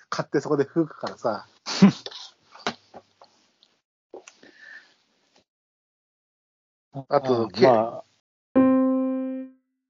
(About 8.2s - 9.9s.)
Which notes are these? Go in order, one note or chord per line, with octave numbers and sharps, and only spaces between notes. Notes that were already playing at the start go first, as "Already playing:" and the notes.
C4